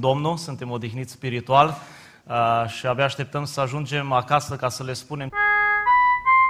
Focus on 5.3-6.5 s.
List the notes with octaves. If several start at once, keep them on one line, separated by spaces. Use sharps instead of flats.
G#4
B5
C6